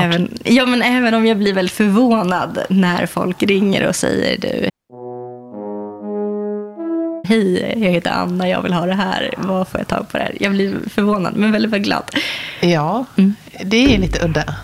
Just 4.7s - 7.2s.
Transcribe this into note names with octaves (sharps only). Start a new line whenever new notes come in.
B2
G#2
G#3
E4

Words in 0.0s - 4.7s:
Även, ja, men även om jag blir väldigt förvånad när folk ringer och säger du,